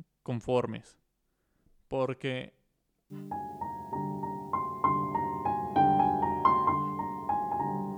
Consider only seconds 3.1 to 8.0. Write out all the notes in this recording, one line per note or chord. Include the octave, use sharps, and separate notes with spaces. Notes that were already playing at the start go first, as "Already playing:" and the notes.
Already playing: D3 G3
G#5
A#5
D3 G3 A#5
A#5
C6
D3 G3 C6
A#5
G#5
D3 G3 G5
G#5
A#5
C6
D3 G3 C6
A#5
G#5
G#5
D3 G3 A#5